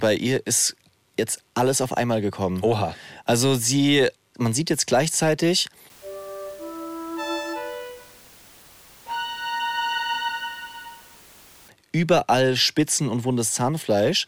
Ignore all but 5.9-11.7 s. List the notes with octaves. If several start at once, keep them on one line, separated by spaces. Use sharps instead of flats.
G4 D5
E4
D5 A5
B4
A#5 F#6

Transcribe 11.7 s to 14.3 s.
überall Spitzen und wundes Zahnfleisch.